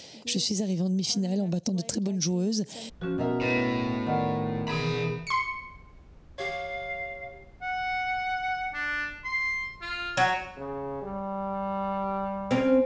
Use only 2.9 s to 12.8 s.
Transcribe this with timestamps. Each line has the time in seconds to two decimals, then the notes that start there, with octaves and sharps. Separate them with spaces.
3.01 F3 C#4 F#4
3.18 B2 A#4 E5
3.41 A2 B3 B4 D#5
4.07 D#3 D5 F#5
4.68 B2 E3 G#4 B5
5.27 C6 C#7
6.38 G4 C#5 F5
7.62 F#5
8.74 D4
9.24 C6
9.81 F4
10.17 F#3 C#5
10.57 C#3
11.02 G3
12.51 C4 C#4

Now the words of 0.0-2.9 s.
Je suis arrivée en demi-finale en battant de très bonnes joueuses.